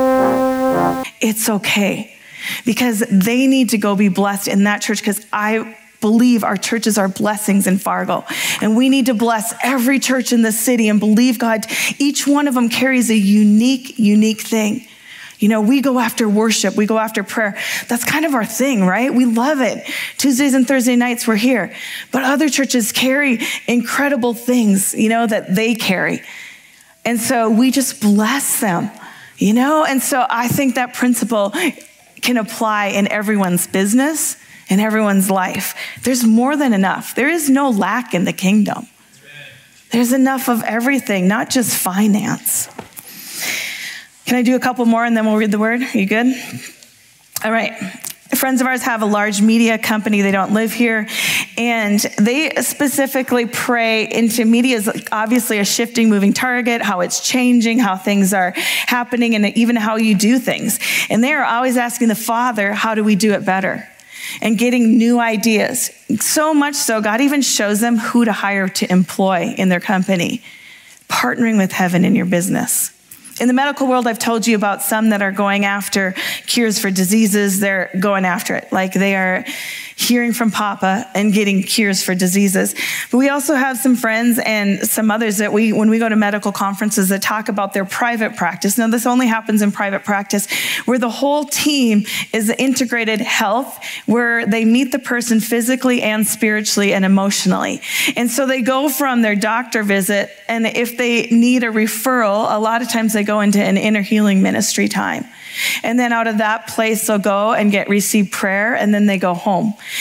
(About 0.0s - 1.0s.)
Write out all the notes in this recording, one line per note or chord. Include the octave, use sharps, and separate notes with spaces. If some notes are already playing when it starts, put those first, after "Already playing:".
Already playing: C4
A#2 G3
F2 D3 F3